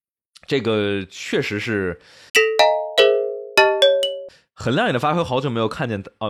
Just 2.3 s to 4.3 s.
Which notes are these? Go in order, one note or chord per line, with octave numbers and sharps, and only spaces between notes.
A4 A#6 B6 D7 E7 F#7
D#5 F5 G#5 A#5
G#4 A#4 C5 E5
G4 D#5 A5 F6 A6 F#7
C#5
F#7